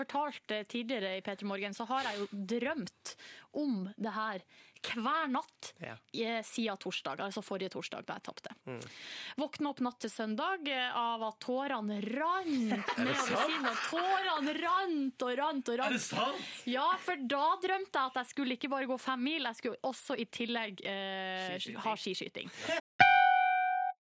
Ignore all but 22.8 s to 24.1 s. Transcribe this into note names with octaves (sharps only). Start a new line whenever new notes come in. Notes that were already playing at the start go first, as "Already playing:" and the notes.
F#5 G5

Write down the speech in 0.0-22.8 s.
fortalte tidligere i P3 Morgen, så har jeg jo drømt om det her hver natt Ja. eh, siden torsdag, altså forrige torsdag da jeg tapte. Våkna opp natt til søndag eh, av at tårene rant nedover kinnet. Tårene rant og rant og rant. sant? Ja, for da drømte jeg at jeg skulle ikke bare gå fem mil, jeg skulle også i tillegg eh, Skiskyting. ha skiskyting.